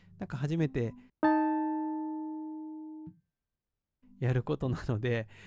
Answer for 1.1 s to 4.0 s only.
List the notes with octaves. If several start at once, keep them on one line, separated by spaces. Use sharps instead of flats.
D#4 A5